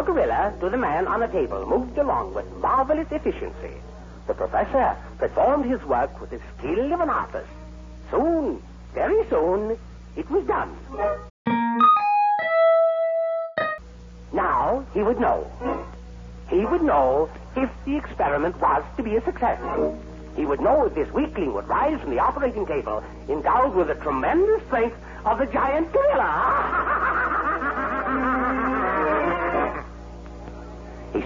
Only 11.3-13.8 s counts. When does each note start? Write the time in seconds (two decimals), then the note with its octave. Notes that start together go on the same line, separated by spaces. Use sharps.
11.47 A#3
11.80 D#6
11.96 G#5
12.39 E5
13.58 D#5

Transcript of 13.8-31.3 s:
Now he would know. He would know if the experiment was to be a success. He would know if this weakling would rise from the operating table endowed with the tremendous strength of the giant gorilla. he